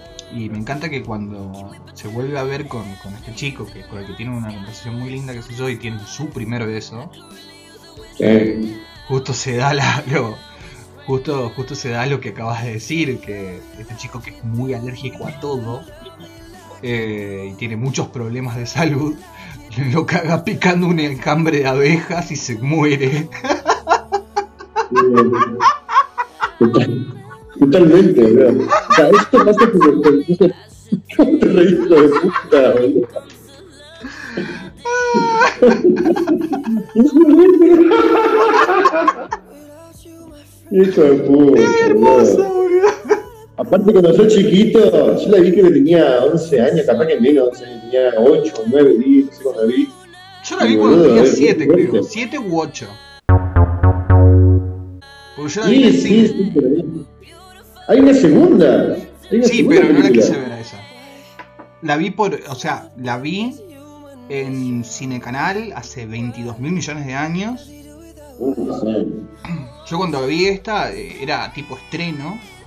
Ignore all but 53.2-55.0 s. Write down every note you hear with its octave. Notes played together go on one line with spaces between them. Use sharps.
F#2
F2
F#2
F#2